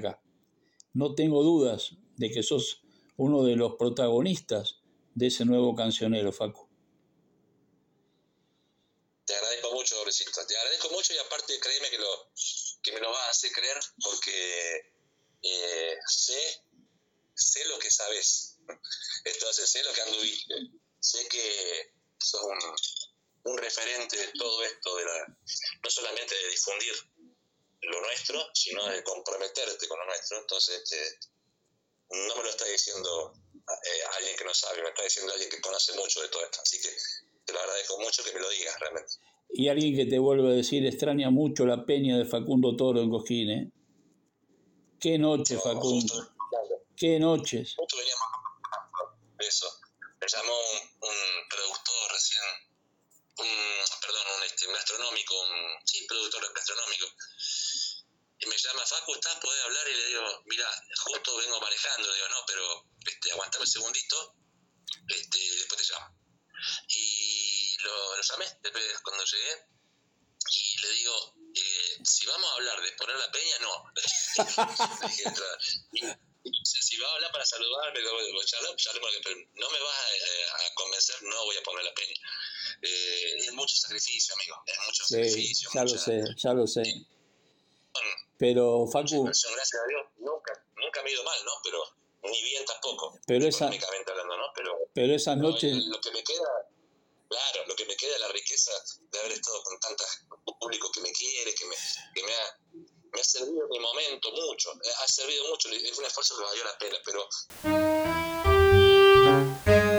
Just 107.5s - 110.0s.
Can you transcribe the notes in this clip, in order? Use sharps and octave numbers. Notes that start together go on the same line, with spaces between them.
G2 D#4
E2 E4
E2 G4
E2
G2
D#3
B2
C#3
G2 G#3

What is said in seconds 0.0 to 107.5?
acá. No tengo dudas de que sos uno de los protagonistas de ese nuevo cancionero, Facu. Te agradezco mucho, Pobrecito. Te agradezco mucho y aparte créeme que, lo, que me lo vas a hacer creer porque eh, sé, sé lo que sabes. Entonces sé lo que anduviste sé que sos un, referente de todo esto, de la, no solamente de difundir lo nuestro, sino de comprometerte con lo nuestro. Entonces, este, no me lo está diciendo eh, alguien que no sabe, me está diciendo alguien que conoce mucho de todo esto. Así que te lo agradezco mucho que me lo digas realmente. Y alguien que te vuelve a decir, extraña mucho la peña de Facundo Toro en Cosquín, ¿eh? Qué noche, Facundo. Qué noches. Justo veníamos eso me llamó un, productor recién, un, perdón, un, este, gastronómico, un, sí, productor gastronómico, y me llama, Facu, ¿estás? ¿Podés hablar? Y le digo, mira, justo vengo manejando, le digo, no, pero este, aguantame un segundito, este, después te llamo. Y lo, lo llamé después cuando llegué, y le digo, eh, si vamos a hablar de poner la peña, no. si va a hablar para saludarme, no me vas eh, a, convencer, no voy a poner la peña. Eh, es mucho sacrificio, amigo, es mucho sacrificio. Ya lo sé, ya lo sé. Pero, Facu. Gracias a Dios, nunca, nunca me he ido mal, ¿no? Pero ni bien tampoco. Pero esa, hablando, ¿no? Pero, pero esas noches. Lo que me queda, claro, lo que me queda es la riqueza de haber estado con tantas público que me quiere, que me, que me ha me ha servido en mi momento mucho, eh, ha servido mucho, es un esfuerzo que valió la pena, pero